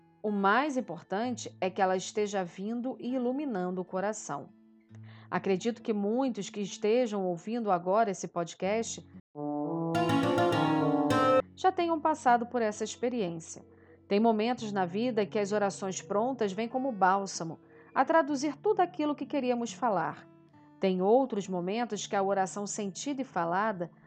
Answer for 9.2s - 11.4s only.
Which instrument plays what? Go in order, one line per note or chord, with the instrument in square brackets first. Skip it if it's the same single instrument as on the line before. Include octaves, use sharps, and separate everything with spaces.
[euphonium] D3
E3
[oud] F4
C#4
[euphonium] F3 [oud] D4
[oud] F4
[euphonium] D#3 [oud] C#4
[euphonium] D3
[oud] C4